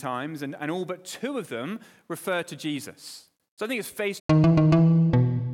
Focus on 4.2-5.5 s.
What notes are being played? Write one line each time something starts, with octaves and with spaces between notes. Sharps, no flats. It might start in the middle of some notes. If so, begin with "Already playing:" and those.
D#3
E3
D#3
E3
B2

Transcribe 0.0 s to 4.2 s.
times, and, and all but two of them refer to Jesus. So I think it's